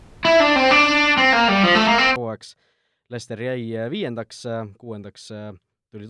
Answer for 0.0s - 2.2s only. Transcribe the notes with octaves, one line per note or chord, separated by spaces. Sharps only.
E4
D4
C4
D4
C4
A#3
G3
F3
A3
A#3
C4